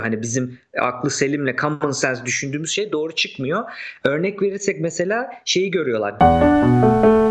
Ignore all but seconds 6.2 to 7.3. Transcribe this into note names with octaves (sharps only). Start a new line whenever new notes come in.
E2 F#5
D4
B2
A3
A3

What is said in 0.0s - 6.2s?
Hani bizim aklı selimle common sense düşündüğümüz şey doğru çıkmıyor. Örnek verirsek mesela şeyi görüyorlar.